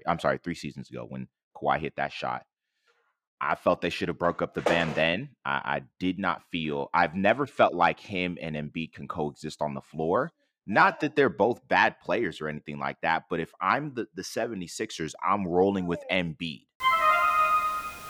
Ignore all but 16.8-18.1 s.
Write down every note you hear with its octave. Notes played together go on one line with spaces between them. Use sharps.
C6
E5
D#5
F5
D#6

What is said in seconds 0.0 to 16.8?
I'm sorry, three seasons ago when Kawhi hit that shot. I felt they should have broke up the band then. I, I did not feel I've never felt like him and Embiid can coexist on the floor. Not that they're both bad players or anything like that, but if I'm the, the 76ers, I'm rolling with Embiid.